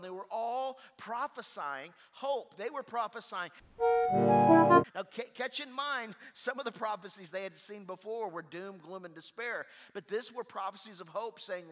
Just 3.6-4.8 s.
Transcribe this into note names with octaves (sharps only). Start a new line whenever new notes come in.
A#4 F#5
A#2 D3 G3
G#5
E4
F#2 F4